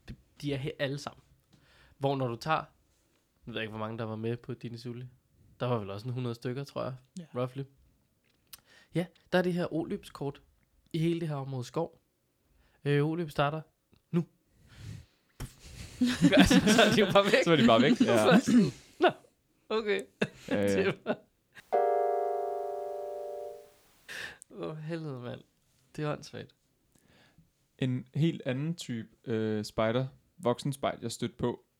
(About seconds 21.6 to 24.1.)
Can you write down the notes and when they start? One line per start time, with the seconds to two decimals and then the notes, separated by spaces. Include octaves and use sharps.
21.73 G4 G#4 A#4 D5 F5 F#5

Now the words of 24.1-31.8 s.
Åh, oh, helvede, mand. Det er åndssvagt. En helt anden type øh, spider, voksen spejl, jeg stødte på,